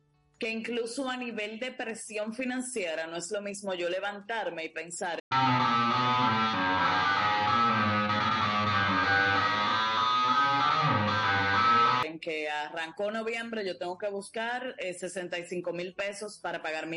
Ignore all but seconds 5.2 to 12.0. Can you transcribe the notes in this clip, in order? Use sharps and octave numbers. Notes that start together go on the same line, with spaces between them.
C3
B2
A#2
B2
A2
F#2
F2
F#2
G2
G#2
A#2
A2
G#2
G#2
A2
A2
G#2
G#2
G2
F#2
G2
G#2
A2
B2
C#3
D3
D#3
D3
G#2
A2
G2
A#2
B2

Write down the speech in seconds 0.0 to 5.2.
que incluso a nivel de presión financiera no es lo mismo yo levantarme y pensar